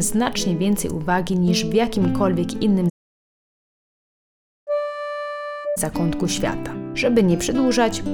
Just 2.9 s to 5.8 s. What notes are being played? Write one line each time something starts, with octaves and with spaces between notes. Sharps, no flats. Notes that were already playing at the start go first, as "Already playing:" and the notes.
D5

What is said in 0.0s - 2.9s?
znacznie więcej uwagi niż w jakimkolwiek innym